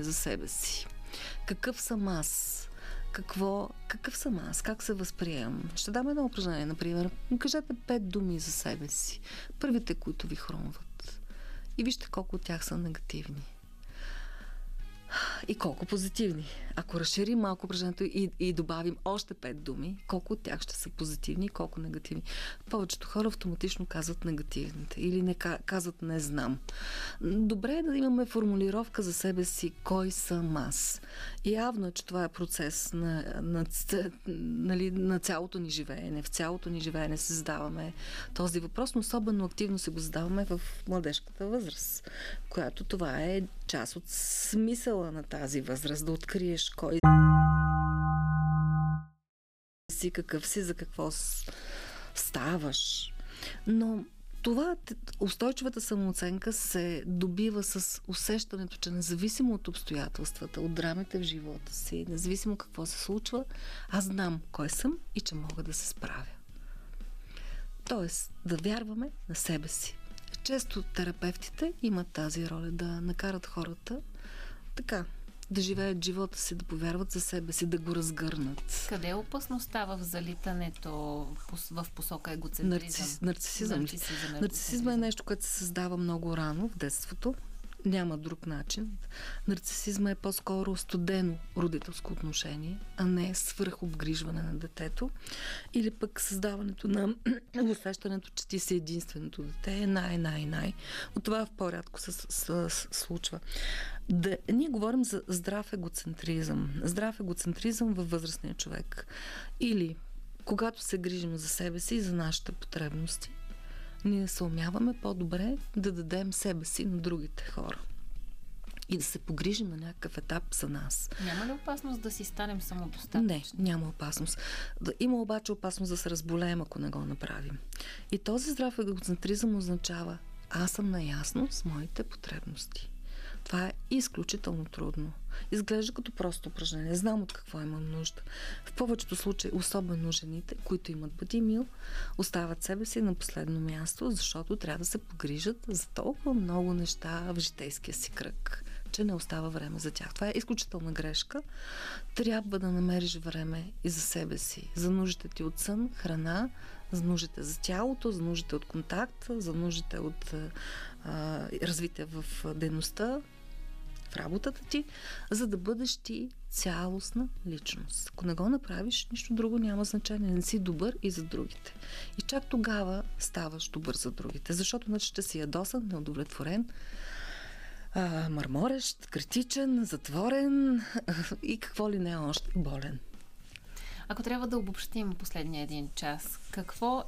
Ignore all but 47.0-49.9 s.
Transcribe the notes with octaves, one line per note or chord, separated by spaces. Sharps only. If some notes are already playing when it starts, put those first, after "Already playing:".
C#2 D#3 G5 C6 D#6 F#6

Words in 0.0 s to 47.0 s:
за себе си. Какъв съм аз? Какво, какъв съм аз, как се възприемам. Ще дам едно упражнение, например. Кажете пет думи за себе си. Първите, които ви хрумват. И вижте колко от тях са негативни. И колко позитивни. Ако разширим малко упражнението и, и добавим още пет думи, колко от тях ще са позитивни и колко негативни. Повечето хора автоматично казват негативните или не казват не знам. Добре е да имаме формулировка за себе си кой съм аз. Явно е, че това е процес на, на, нали, на цялото ни живеене. В цялото ни живеене се задаваме този въпрос, но особено активно се го задаваме в младежката възраст, която това е част от смисъла на тази възраст, да откриеш кой